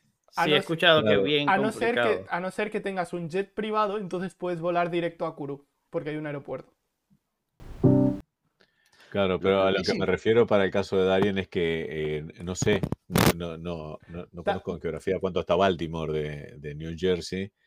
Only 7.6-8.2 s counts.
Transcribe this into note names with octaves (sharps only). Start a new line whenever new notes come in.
C3 G3 D4